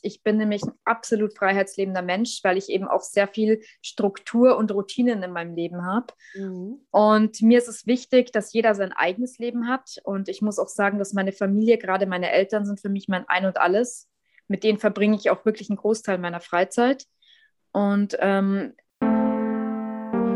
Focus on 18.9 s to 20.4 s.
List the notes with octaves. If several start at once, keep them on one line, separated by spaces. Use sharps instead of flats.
A3 C4
G3 A#3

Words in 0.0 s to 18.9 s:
Ich bin nämlich ein absolut freiheitslebender Mensch, weil ich eben auch sehr viel Struktur und Routinen in meinem Leben habe. Mhm. Und mir ist es wichtig, dass jeder sein eigenes Leben hat. Und ich muss auch sagen, dass meine Familie, gerade meine Eltern, sind für mich mein Ein und alles. Mit denen verbringe ich auch wirklich einen Großteil meiner Freizeit. Und ähm,